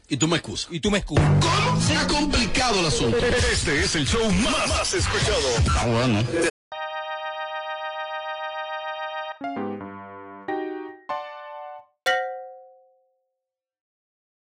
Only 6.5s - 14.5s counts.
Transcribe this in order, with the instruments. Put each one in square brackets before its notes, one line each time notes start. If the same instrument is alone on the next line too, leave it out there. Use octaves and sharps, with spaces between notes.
[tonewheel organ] D#5 G5 A#5
[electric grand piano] C#4 F5
G#2 B3 G4
G2
D#4 F#4 G4 G5 A#6
D5 F#5 A5 C6
[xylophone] C5 F#5 F6 A#6 B6 F#7